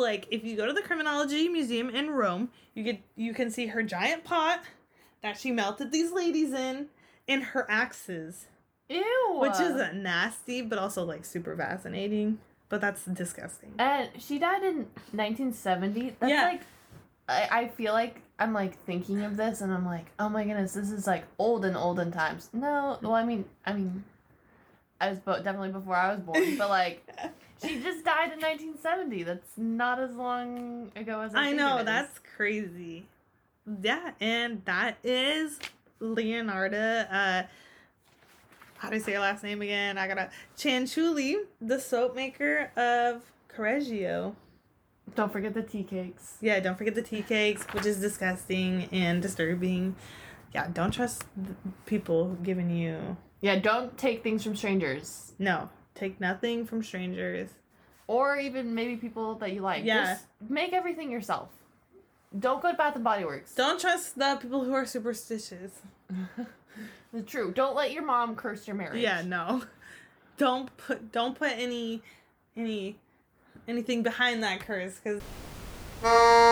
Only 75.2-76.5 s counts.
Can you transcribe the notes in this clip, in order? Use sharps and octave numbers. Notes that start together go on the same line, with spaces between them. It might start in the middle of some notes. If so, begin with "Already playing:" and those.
A#3